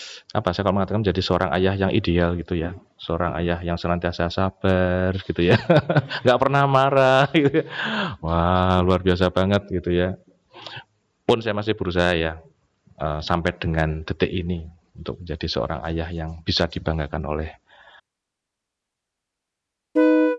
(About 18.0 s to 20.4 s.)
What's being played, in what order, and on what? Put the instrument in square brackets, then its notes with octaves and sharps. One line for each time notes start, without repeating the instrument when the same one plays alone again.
[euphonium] D#4 [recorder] B4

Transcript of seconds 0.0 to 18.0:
apa saya kalau mengatakan menjadi seorang ayah yang ideal gitu ya. Seorang ayah yang senantiasa sabar gitu ya. nggak pernah marah gitu. Ya. Wah, luar biasa banget gitu ya. Pun saya masih berusaha ya uh, sampai dengan detik ini untuk menjadi seorang ayah yang bisa dibanggakan oleh